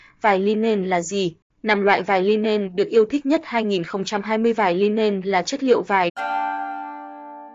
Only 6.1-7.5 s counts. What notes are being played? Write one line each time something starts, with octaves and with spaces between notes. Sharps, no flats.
A#3 D4 G5 F6